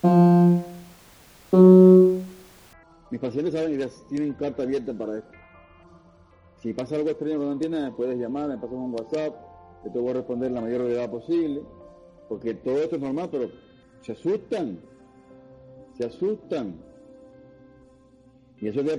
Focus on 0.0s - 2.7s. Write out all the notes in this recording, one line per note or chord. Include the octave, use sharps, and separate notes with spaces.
F3
F#3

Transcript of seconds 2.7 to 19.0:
Mis pacientes saben y tienen carta abierta para esto. Si pasa algo extraño que no entiendes, me puedes llamar, me pasas un WhatsApp, que te voy a responder la mayor brevedad posible, porque todo esto es normal, pero se asustan, se asustan. Y eso hay que